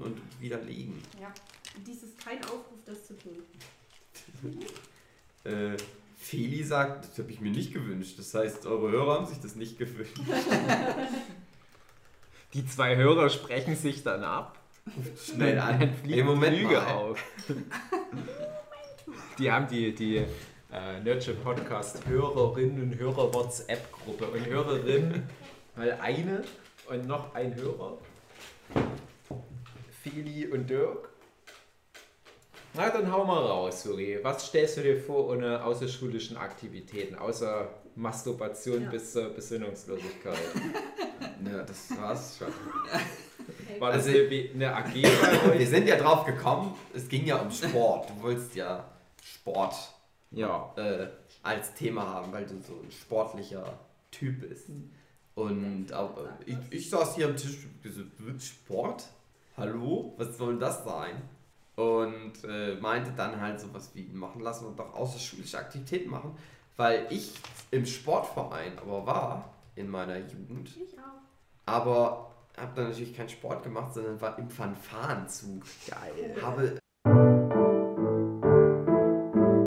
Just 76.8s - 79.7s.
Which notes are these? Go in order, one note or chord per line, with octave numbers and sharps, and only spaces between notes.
B2 B3 D4 A4 D5
G3 E4 A4 D5
A2 E3 A3
D2 D3 A3 G4 D5
E3 A3 E4
A2 G3 E4